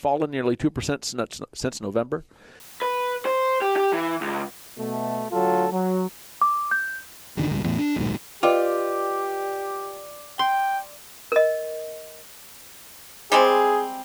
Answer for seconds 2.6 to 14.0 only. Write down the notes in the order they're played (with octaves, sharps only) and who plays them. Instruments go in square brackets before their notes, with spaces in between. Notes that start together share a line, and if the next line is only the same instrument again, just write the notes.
[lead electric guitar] B4
C5
G4
G4
E3
C#2
[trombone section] B2 A3
D2 F#3 F4 A4
F#3
[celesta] D6
G6
[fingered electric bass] E1 D3 D#3
G#1 C#2 G2
E2 A2
D4
D#1 B1 G#2
[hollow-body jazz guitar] F4 [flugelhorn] G4 [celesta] B4 D#5 G5 [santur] D5
[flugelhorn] G5 [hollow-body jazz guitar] C6
[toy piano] A#4 D#5
[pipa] G3 G#3 C4 [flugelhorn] G#4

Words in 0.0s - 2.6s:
fallen nearly 2% since, since November.